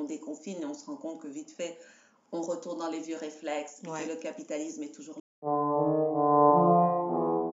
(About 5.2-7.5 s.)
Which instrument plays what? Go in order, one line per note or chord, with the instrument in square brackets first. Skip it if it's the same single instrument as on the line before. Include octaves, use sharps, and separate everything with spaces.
[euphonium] D3
D#3
D3
F3
E2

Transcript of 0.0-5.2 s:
déconfine et on se rend compte que vite fait, on retourne dans les vieux réflexes, et que le capitalisme est toujours